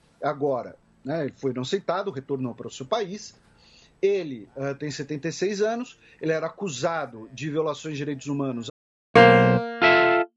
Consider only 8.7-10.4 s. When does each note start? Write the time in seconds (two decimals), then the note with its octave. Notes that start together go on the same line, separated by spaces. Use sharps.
9.15 B1 A#3 C5
9.82 F4 A4 E5